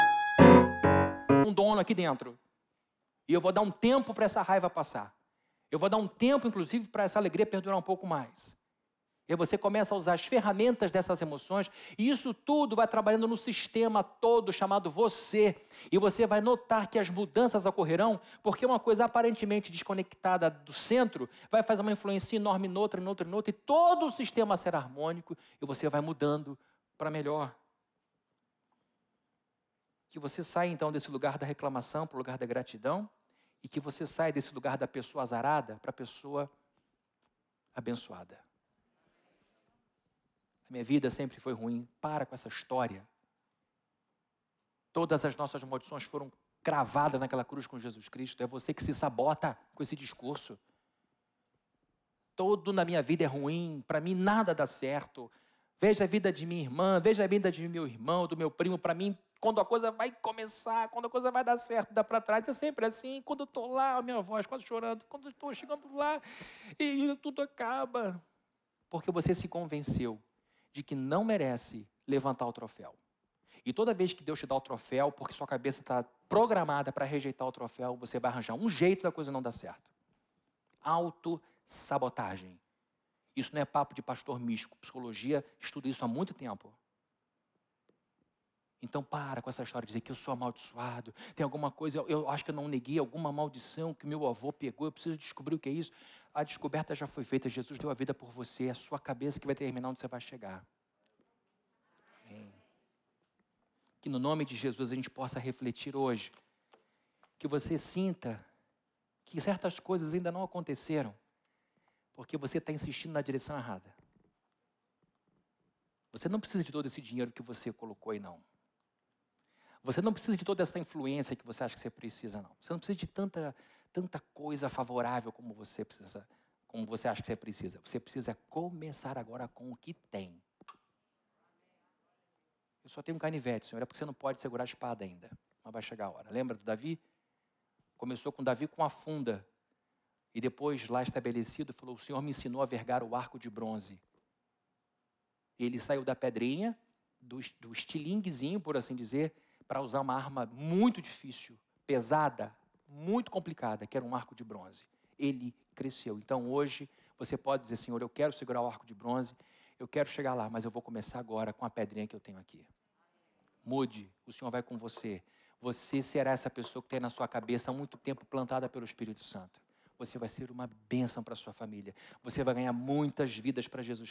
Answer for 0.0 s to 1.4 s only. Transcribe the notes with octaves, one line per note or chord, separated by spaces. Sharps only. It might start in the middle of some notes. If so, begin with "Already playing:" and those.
Already playing: G#5 G#6
F2 C#3 F#3 B3
F#1
C#3